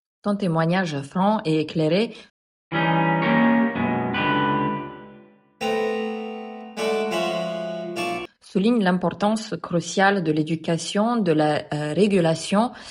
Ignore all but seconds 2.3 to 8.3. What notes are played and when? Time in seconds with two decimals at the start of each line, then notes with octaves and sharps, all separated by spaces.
2.72 E3 G3 C#4 D#4
3.22 A#3 C#4 F4 G4 A#4 C#5
3.76 F#2 B2 G#3
4.14 C#2 D3 G4 B4
5.61 A3 B3 C4 A#5
6.77 G#3 A3 D4 F#4 A4 D6
7.11 F3 G#3 C#4 F#4 E5 C6
7.96 B1 F4 D5 A5 C#6